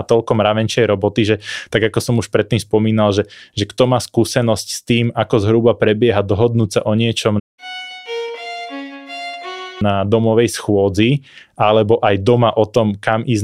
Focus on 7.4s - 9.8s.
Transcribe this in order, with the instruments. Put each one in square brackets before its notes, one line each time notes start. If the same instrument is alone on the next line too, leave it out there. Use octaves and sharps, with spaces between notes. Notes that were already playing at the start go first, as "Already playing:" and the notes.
[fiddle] F#5
A#4
F5
C#4
F5
F#4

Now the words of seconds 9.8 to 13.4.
na domovej schôdzi, alebo aj doma o tom, kam ísť